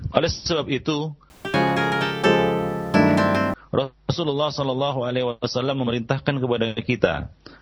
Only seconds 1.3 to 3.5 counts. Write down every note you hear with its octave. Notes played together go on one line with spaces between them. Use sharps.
G4
C#3 F3 G#3 F#4 G#4
G#4 A#4
A#4
G4 A4
C#3 F3 G#3 G4 A4
G2 D#3 F#3 A3 D4 E4
C4 D4
C4